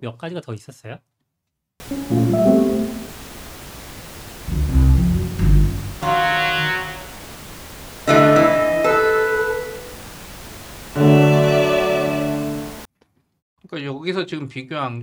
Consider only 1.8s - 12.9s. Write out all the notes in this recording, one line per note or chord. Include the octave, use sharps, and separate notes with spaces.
C#4
A#2 A3 F4
G3 E5
A3 B3 C4 G4
C#2 D3
C2
C#3 F3
F#2
G1 C#3
D#3 F#3 F4
D3 E3 A3 D#5
E3
A4 B4
D3 F#3 A3 D5 E5